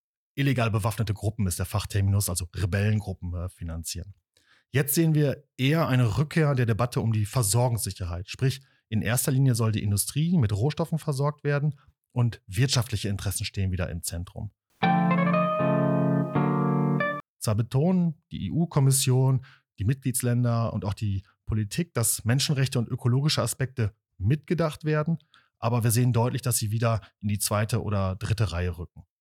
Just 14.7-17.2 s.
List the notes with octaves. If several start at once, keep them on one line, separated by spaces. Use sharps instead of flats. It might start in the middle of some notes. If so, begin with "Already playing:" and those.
D3 F3 A3 G5
C5
C#5
D5
D#5
C#3 F3 A3
D3 F#3 A#3
D5